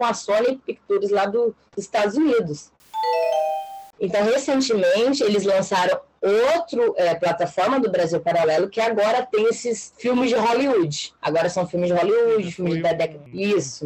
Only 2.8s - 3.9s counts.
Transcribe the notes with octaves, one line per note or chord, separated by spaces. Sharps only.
A5
B4
E5
D#5
G5